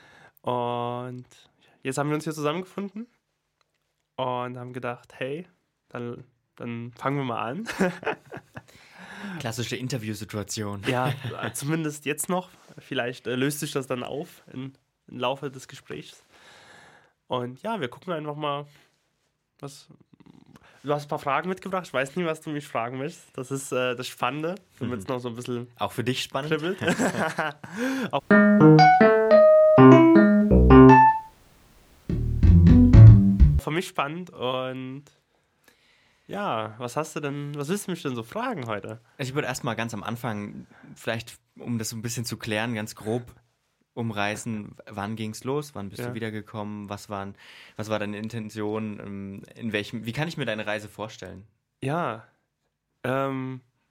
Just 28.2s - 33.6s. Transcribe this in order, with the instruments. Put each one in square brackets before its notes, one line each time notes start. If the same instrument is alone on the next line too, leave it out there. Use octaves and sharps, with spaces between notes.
[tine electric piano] G#3
D#3
F#5
A3
D#5
C3
E4
G#3
B1
C3
A5
[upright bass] D#1
F2 E3
F#1 B3
A2 D#3
G2
D2